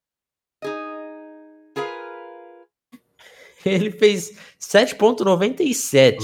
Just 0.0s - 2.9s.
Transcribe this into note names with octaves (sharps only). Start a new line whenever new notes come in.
D#4 G#4 D#5
F4 G#4 A#4 B4 F5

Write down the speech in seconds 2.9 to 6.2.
ele fez 7.97.